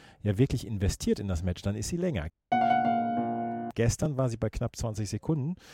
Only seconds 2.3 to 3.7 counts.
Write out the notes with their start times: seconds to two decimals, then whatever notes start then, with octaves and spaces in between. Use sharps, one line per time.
2.52 A#2 F#5
2.61 F5
2.70 F#5
2.84 A#2 F5
3.17 A#2